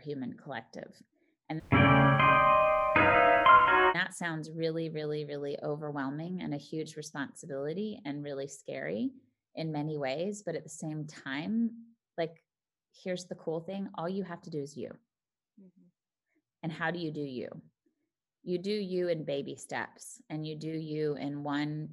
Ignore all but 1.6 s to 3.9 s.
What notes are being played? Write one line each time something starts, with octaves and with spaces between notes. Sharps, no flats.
C#3 A3 C#4 D5 G5
D5 D#5 G5 C6
D#4 B4 C#5 E5 F5
C6 F6
D#4 F#4 C#5 A#5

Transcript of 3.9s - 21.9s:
that sounds really, really, really overwhelming and a huge responsibility and really scary in many ways. But at the same time, like, here's the cool thing all you have to do is you. Mm-hmm. And how do you do you? You do you in baby steps, and you do you in one,